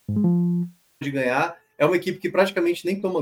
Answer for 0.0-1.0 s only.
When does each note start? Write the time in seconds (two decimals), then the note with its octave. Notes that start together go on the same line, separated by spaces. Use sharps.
0.09 G#2
0.16 G#3
0.24 F3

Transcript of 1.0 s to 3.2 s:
de ganhar é uma equipe que praticamente nem toma